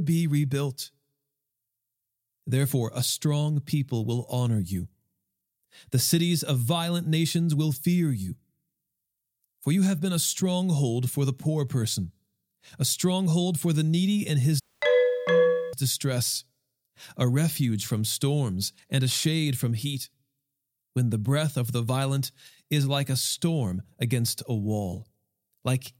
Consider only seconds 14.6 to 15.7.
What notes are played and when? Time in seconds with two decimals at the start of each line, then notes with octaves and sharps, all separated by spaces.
14.82 B4 D5
15.27 F3 B4